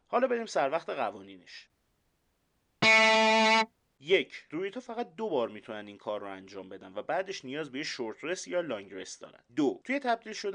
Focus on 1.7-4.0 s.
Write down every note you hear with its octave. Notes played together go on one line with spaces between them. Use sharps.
A3